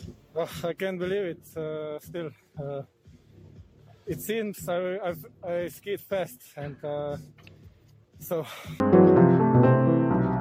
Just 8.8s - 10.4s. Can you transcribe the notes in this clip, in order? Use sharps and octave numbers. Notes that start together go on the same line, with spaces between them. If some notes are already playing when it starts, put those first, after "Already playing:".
Already playing: G2 G#3 C4
E3 F#3
F#3
C3 F3
A3
B2
C3 C4
E3
B1